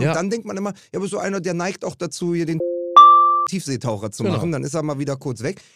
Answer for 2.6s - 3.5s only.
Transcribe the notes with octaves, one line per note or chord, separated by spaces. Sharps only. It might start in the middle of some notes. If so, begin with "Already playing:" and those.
Already playing: F4 C5
D6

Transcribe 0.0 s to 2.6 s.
Und dann denkt man immer, ja, aber so einer, der neigt auch dazu, hier den